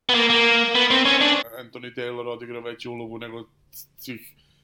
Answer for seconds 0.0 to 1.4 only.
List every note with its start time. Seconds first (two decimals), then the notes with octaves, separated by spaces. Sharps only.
0.09 B3
0.15 A#3
0.30 A#3
0.75 B3
0.90 C4
1.05 C#4
1.21 D4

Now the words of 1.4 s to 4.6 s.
Anthony Taylor odigra veću ulogu nego svih